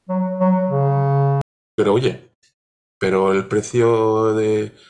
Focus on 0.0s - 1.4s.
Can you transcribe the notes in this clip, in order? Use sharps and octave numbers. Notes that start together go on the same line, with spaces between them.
F#3
F#3
C#3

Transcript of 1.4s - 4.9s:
Pero oye, pero el precio de